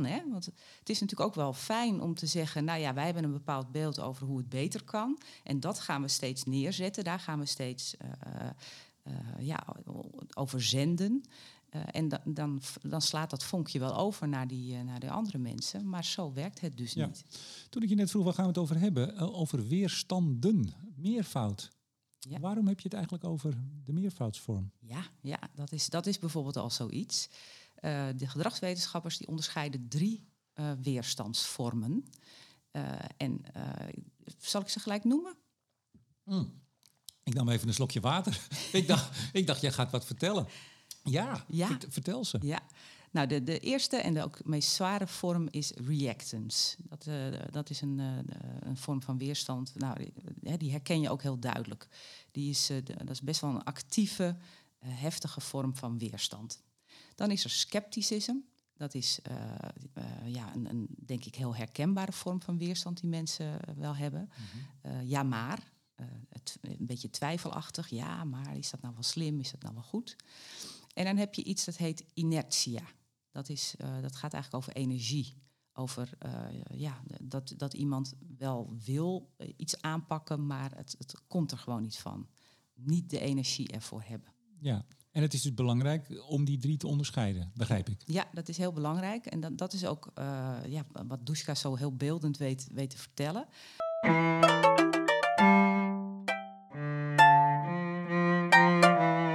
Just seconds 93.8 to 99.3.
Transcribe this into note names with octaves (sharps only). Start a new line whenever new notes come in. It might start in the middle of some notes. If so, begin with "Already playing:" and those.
Already playing: E5
E3
E5
A#4 D5
A4 C#5
E4 G4
E4 G4
A#4 D5
D5 F5
G3 F5 A5
E5 G5
D3
F5 A5
F3
F3
F3 G5 A#5
D5 F5
E3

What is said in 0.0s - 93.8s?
Hè? Want het is natuurlijk ook wel fijn om te zeggen: Nou ja, wij hebben een bepaald beeld over hoe het beter kan. En dat gaan we steeds neerzetten. Daar gaan we steeds uh, ja, over zenden. en dan, dan, dan, slaat dat vonkje wel over naar die, naar de andere mensen. Maar zo werkt het dus niet. Toen ik je net vroeg, waar gaan we het over hebben? over weerstanden, meervoud. Ja. Waarom heb je het eigenlijk over de meervoudsvorm? Ja, ja dat, is, dat is bijvoorbeeld al zoiets. Uh, de gedragswetenschappers die onderscheiden drie uh, weerstandsvormen. Uh, en zal ik ze gelijk noemen? Mm. Ik nam even een slokje water. ik, dacht, ik dacht, jij gaat wat vertellen. Ja, ja. vertel ze. Ja, nou, de, de eerste en de ook meest zware vorm is reactance. Dat, uh, dat is een, uh, een vorm van weerstand. Nou, die, die, herken je ook heel duidelijk. Die is, uh, dat is best wel een actieve, heftige vorm van weerstand. Dan is er scepticism. Dat is ja, een, een, denk ik, heel herkenbare vorm van weerstand die mensen wel hebben. Mm ja, maar. Het, een beetje twijfelachtig. Ja, maar is dat nou wel slim? Is dat nou wel goed? En dan heb je iets dat heet inertia. Dat, is, uh, dat gaat eigenlijk over energie. Over uh, ja, dat, dat iemand wel wil uh, iets aanpakken, maar het, het komt er gewoon niet van. Niet de energie ervoor hebben. Ja, en het is dus belangrijk om die drie te onderscheiden, begrijp ik. Ja, dat is heel belangrijk. En dat, dat is ook ja, wat Dushka zo heel beeldend weet, weet te vertellen.